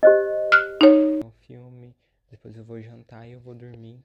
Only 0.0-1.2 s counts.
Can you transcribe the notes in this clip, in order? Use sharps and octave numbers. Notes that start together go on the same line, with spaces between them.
G4 C5 D#5
F6 F#6
D#4 C#5